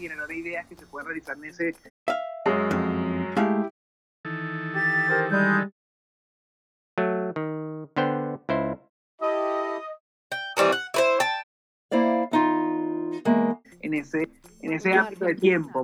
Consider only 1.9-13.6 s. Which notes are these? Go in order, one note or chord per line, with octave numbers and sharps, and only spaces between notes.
E5 F5
F#2 F#3 G#3
F2
G#3 A3 E4 G4 F5
D#3 E3 A4
G4 A6
G4 A#4 C5
G3 G#3 G6
F#3 A3
D#3
D3 B3 C5 G5
C#2 E4 C5
E4 G4 A4 D#5
G5
D#3 E3 G3 C4
F#5
E4 B4 C5
G5 A5
A#3 E4 C5 D5 F5
E2 D#4 F4
E2 G#3 A#3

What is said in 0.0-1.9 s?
y generar ideas que se puedan realizar en ese,